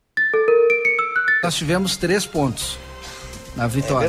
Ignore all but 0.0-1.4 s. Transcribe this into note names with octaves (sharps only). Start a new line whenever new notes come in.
A6
A4
A#4
D7
C#7
E6
F#6
A6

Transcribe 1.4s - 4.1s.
nós tivemos três pontos na É vitória.